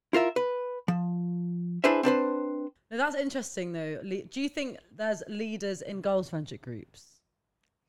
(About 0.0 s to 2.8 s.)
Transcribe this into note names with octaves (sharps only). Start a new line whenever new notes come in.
E4 F4 A#4 E5
B4
F3
D4 E4 G#4 B4 C5 E5
C4 D4 B4 C5